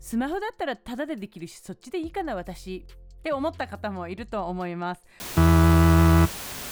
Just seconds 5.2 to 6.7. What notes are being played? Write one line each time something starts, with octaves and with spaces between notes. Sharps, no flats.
E2